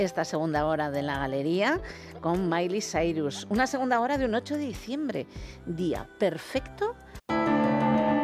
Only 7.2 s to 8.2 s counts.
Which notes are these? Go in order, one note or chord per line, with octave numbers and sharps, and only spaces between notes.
D2 E4
D2 D4
C#3
D2 D4
D2 D#4
D4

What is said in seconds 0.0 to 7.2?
esta segunda hora de la galería con Miley Cyrus. Una segunda hora de un 8 de diciembre, día perfecto